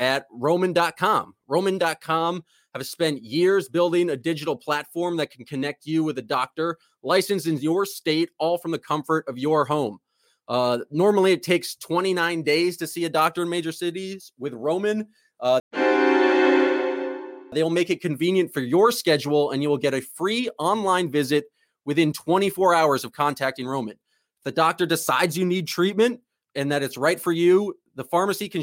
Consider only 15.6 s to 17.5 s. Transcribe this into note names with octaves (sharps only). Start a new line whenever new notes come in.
C#4 D#4 F#4 G4 C5 A5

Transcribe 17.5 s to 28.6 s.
they'll make it convenient for your schedule, and you will get a free online visit within 24 hours of contacting Roman. The doctor decides you need treatment and that it's right for you, the pharmacy can